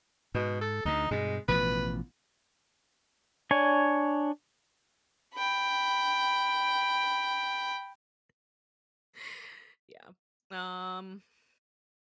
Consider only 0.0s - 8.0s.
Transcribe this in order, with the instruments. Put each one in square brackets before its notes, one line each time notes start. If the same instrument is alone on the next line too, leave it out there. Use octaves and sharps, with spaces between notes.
[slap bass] G#2 [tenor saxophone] B2
[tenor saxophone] A4
[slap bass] D2 D3 [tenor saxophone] D#4
[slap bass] G2 B2 [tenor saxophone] G#3
[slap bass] A1 B2 F3 [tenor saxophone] B4
[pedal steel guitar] D4 C#5 G#5
[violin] G5 B5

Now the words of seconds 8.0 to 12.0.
yeah. Um.